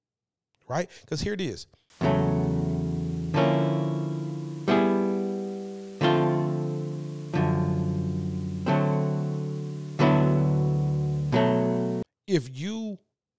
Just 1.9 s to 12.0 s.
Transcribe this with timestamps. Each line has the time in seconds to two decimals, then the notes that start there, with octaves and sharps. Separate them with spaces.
2.01 E2 C#3 F#3 A3
3.34 D3 F3 A#3 C#4 E4
4.68 G3 B3 E4 G#4
6.01 D3 F3 A3 C4 F4
7.34 F#2 D3 F3
8.66 D3 F#3 A3 C4
9.99 D2 D3 F#3 B3 E4
11.32 B2 F#3 A3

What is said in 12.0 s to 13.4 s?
If you,